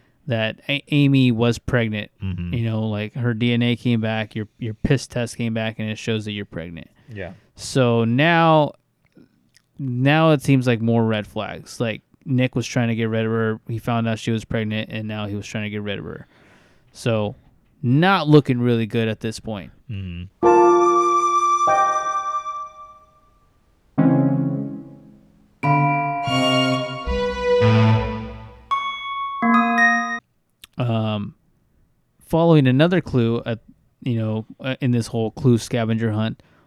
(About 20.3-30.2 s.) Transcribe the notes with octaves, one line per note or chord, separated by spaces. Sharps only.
F4 A#4 A5 D6
D#5 G5
C#3 E3 G#3 C4 C#4
D3 F5 B5 D7
C3 D#5 C#6 F6
B1 G3 B4
A2
C#6
A#3
D#6
A#6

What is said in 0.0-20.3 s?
that A- Amy was pregnant. You know, like her DNA came back, your your piss test came back, and it shows that you're pregnant. Yeah. So now, now it seems like more red flags. Like Nick was trying to get rid of her. He found out she was pregnant, and now he was trying to get rid of her. So, not looking really good at this point.